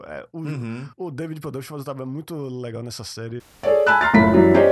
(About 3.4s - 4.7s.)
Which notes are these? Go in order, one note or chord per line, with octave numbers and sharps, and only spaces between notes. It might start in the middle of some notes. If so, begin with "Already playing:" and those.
G#4 A4 C#5 D5
G#5 A5 B5 E6 F#6
A#5 C6 F6 A6
F#1 A2 E4 F4 B5 B6
F#2 E3 F#3 G3
C#4 G4 C5 D5 D#5